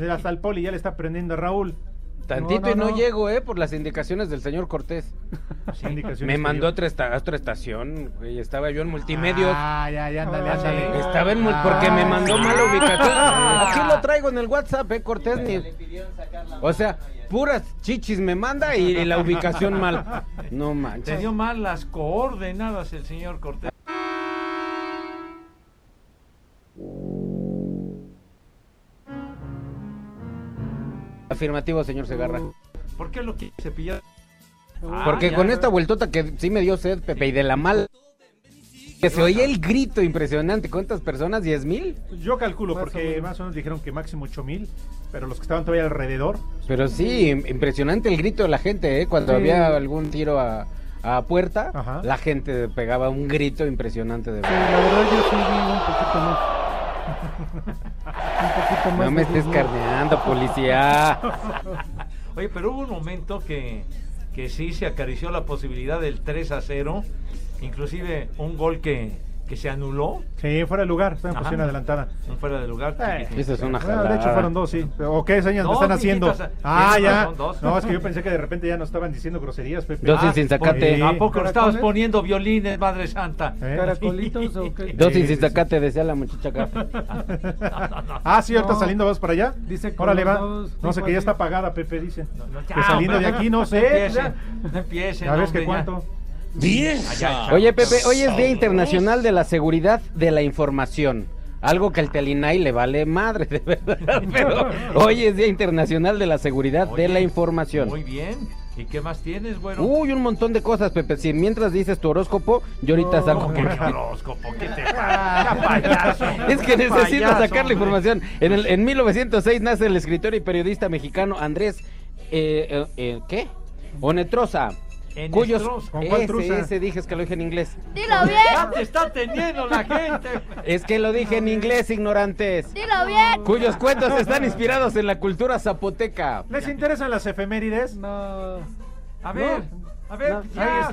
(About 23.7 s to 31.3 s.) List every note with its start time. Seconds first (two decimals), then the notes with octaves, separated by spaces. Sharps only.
23.87 D#4 E4 F#4
26.77 F#1
29.07 C2 D3 B3 C#4
29.38 C#2 A#2 D#3 F3
29.72 C3 G#3
30.16 F2 A#2 E3 A#3
30.55 A1 D2 A2 C#3 A3 A#3
30.89 G3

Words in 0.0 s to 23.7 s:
Hasta el poli ya le está prendiendo a Raúl. Tantito No, no, y no, no. llego, ¿eh? Por las indicaciones del señor Cortés. Me mandó a otra, esta- a otra estación, güey. Estaba yo en multimedios. Ah, ya, ya, ándale, Ah, ándale. Estaba en Ah. porque me mandó mala ubicación. Aquí lo traigo en el WhatsApp, ¿eh? Cortés ni. O sea, puras chichis me manda y la ubicación mal. No Te manches. dio mal las coordenadas el señor Cortés.